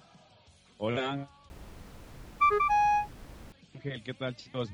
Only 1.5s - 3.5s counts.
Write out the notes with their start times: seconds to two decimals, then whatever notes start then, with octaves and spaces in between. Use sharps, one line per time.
2.41 D6
2.50 G#4
2.60 D6
2.69 G#5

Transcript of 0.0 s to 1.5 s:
Hola